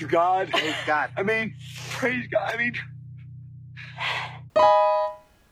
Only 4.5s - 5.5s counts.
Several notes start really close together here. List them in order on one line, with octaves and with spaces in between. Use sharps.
D#5 B5 G#5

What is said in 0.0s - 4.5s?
you, God. Thank God. I mean, praise God. I mean,